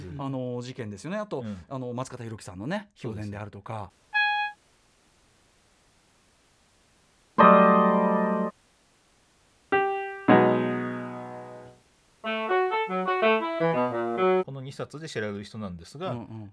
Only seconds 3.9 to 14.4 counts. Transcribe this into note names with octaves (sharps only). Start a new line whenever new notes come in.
G#5
F#3 G3 A3 C5 D5 D#5
G4
B2 F#3 G#3 B3 D#4
A3
F#4
A4
F#3
F#4
A3
E4
E3
B2
A#2
F#3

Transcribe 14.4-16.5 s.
この2冊で知られる人なんですが、うんうん。